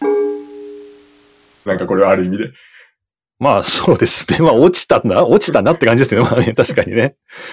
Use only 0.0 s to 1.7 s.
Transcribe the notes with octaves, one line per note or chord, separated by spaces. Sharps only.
D4 G#4